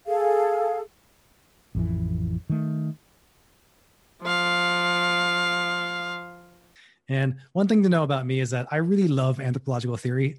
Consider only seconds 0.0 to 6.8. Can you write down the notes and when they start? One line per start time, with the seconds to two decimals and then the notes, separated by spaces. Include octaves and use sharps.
0.07 G#4 A4 F5
1.75 A1 F2 E3
2.50 D#3 A3
4.22 F3 F5